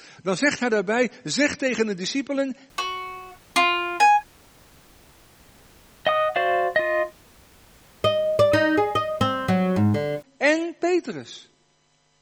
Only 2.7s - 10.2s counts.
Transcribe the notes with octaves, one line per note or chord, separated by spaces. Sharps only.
F#4
F4
G#5
D#5 F#5 D#6
F#4 C5 D5 F5
F4 D#5
D#5
D5
D#4
G#4
D#5
C4
F#3
G#2
D3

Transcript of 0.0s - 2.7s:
dan zegt hij daarbij, zeg tegen de discipelen